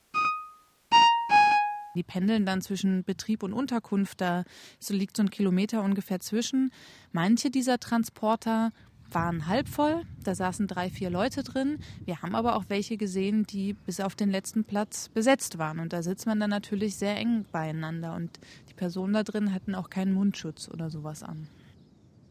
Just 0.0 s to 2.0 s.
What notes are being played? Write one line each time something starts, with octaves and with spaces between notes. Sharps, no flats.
D#6
A#5
G#5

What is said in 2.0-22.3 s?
Die pendeln dann zwischen Betrieb und Unterkunft. Da liegt so ein Kilometer ungefähr zwischen. Manche dieser Transporter waren halb voll, da saßen drei, vier Leute drin. Wir haben aber auch welche gesehen, die bis auf den letzten Platz besetzt waren. Und da sitzt man dann natürlich sehr eng beieinander. Und die Personen da drin hatten auch keinen Mundschutz oder sowas an.